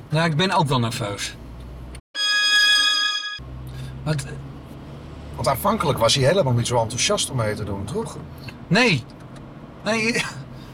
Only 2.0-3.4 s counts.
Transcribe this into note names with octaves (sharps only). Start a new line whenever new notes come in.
D#6 G#6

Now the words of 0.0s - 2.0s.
Ja, ik ben ook wel nerveus.